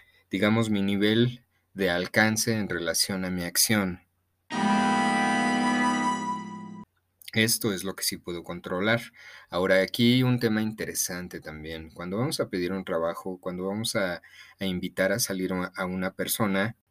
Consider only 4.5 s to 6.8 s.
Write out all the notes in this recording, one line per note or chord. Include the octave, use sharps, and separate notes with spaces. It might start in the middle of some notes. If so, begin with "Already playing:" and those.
A2 F3 G#3 B3 D#4 G4 B5